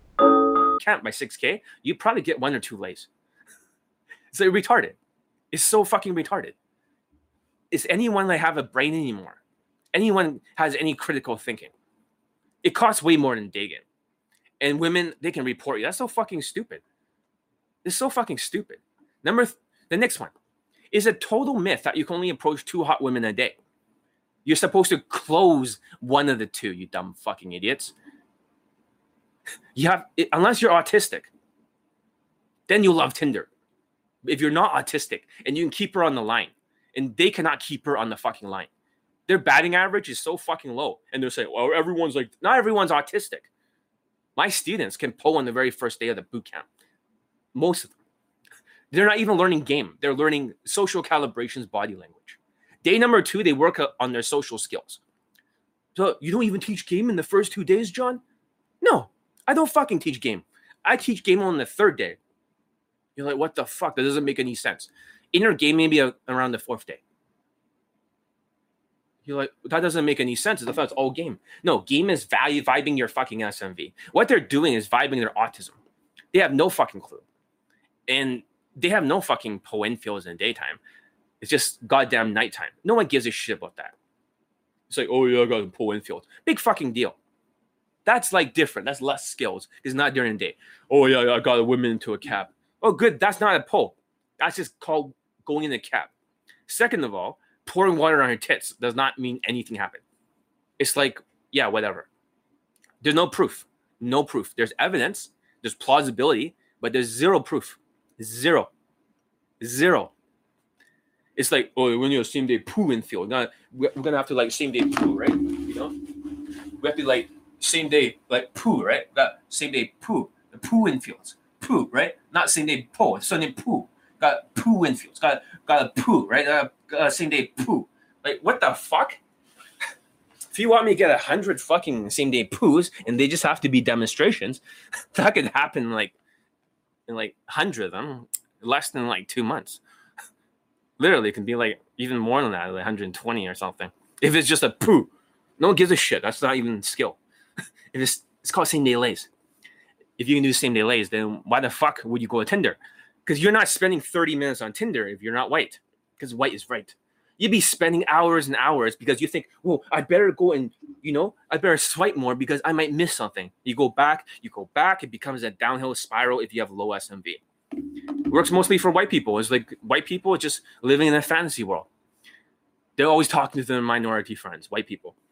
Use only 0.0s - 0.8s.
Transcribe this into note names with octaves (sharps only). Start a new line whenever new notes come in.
C#4 E4 A4 C#5 D#6
D#6